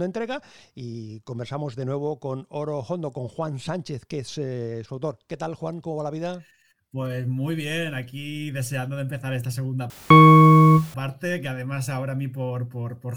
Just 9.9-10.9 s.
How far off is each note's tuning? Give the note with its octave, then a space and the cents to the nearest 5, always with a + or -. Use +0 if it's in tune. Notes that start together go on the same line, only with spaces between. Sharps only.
D#3 +20 C#6 +0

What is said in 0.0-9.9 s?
entrega y conversamos de nuevo con Oro Hondo, con Juan Sánchez, que es eh, su autor. ¿Qué tal, Juan? ¿Cómo va la vida? Pues muy bien, aquí deseando de empezar esta segunda